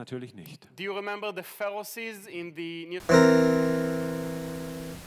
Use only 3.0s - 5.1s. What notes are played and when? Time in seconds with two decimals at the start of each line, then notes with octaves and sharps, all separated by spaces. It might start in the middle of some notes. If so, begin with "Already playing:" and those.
3.09 E3 C4 A#4